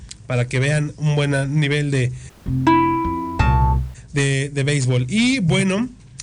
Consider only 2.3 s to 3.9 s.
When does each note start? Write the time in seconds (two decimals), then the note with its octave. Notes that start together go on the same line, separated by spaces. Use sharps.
2.46 F1 C3
2.67 E4
3.04 F2
3.39 C2 A#2 C#3 A5